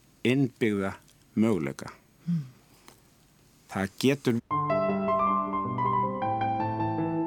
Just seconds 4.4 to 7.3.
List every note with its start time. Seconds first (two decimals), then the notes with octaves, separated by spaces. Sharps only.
4.51 D3 C6
4.70 G3 E5
4.88 G3 E5
5.08 G3 C6
5.19 D6
5.27 D4 C6
5.47 G3
5.53 C6
5.65 B2
5.78 B5
5.84 G3 C6
5.93 B5
6.03 C4
6.22 A2 G5
6.40 C4 G5
6.59 A2 A5
6.79 E3 A5
6.98 E3